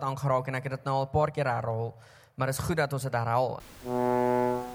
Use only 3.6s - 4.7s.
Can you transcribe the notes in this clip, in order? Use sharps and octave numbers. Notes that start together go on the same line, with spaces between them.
B2